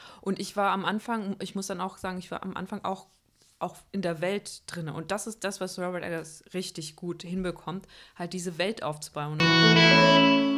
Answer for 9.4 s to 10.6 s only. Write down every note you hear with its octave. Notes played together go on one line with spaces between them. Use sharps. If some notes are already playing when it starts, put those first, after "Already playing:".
Already playing: E3 F#4
A3
E4
C#4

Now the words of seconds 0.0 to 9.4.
Und ich war am Anfang, ich muss dann auch sagen, ich war am Anfang auch auch in der Welt drin. Und das ist das, was Robert Eggers richtig gut hinbekommt, halt diese Welt aufzubauen.